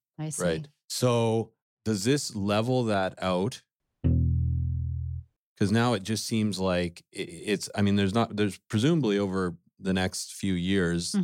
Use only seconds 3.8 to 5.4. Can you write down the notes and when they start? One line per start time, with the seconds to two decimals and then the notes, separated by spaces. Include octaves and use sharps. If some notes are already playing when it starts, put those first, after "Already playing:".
4.04 E1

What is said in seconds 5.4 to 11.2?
Because now it just seems like it's, I mean, there's not, there's presumably over the next few years, Mhm.